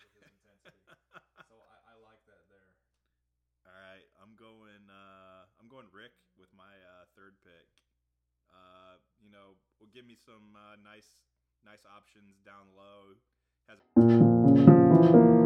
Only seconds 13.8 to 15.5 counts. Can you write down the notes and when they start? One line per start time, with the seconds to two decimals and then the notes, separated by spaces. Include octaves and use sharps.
13.96 A#2
14.21 F3
14.44 C#3
14.67 F3
14.91 E3
15.14 A#3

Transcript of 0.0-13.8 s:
with his intensity. So I, I like that there. All right, I'm going. Uh, I'm going Rick with my uh, third pick. Uh, you know, will give me some uh, nice, nice options down low. Has